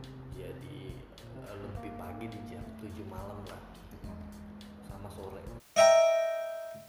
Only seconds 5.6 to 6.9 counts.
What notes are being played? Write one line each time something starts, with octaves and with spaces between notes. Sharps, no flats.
D#5 E5 G5 A#5